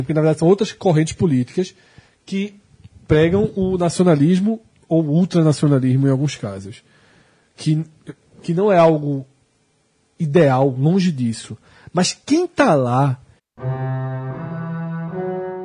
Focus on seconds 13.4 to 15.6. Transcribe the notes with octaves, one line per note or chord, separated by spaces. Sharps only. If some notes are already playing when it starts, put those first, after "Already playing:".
C3
E3
F#3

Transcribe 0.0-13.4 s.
porque na verdade são outras correntes políticas que pregam o nacionalismo ou ultranacionalismo em alguns casos. Que, que não é algo ideal, longe disso. Mas quem está lá,